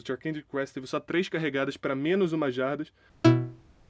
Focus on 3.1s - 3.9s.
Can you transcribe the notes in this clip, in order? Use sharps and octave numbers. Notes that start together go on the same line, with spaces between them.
B2 E4